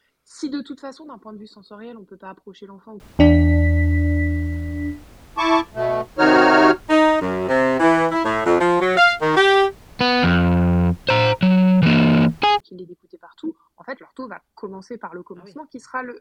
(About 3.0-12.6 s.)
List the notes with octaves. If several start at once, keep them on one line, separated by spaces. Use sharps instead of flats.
E2 D4 B6
E4 A5 C#6 D6
B2 A3
C3 D#3 D#4 F#4 C#5 F6
D#4
F#2
C3
E3
E4
A2
F2
F3
F#3
F5
D#3
G4
B3
F2
C5 A#5
F#3
E3 A#3
G#4 G#5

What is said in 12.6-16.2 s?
qu'il est dégoûté partout, en fait l'ortho va commencer par le commencement qui sera le,